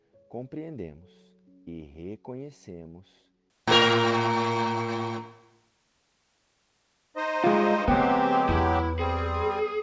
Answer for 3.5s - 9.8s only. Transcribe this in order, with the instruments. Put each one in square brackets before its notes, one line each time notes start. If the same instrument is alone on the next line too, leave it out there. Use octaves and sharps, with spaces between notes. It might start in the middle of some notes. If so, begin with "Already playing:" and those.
[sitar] A2 A#4
[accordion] D#4 C5 D#5
[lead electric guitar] G2 [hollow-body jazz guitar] G#3 F4
[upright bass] D3 A3 [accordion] F#3 G#3 G4 [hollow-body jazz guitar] B3 [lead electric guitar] C4 G5
[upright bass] E2 [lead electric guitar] E4
[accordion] G3 C4 [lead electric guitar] G#4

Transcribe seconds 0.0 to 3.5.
compreendemos e reconhecemos